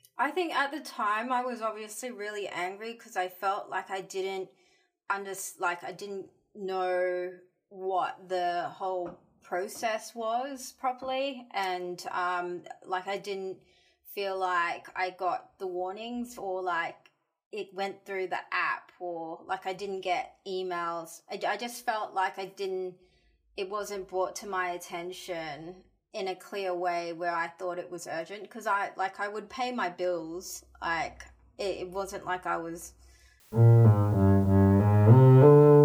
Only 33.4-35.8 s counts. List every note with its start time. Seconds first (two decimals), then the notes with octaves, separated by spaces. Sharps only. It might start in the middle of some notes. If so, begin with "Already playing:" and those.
33.54 A#2
33.85 G#2
34.16 G2
34.47 G2
34.80 G#2
35.11 C3
35.42 D3